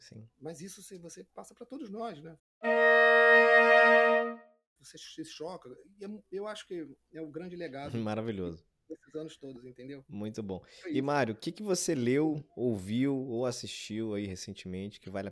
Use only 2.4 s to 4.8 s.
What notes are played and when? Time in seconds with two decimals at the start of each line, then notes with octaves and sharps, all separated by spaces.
2.64 A#3 D#5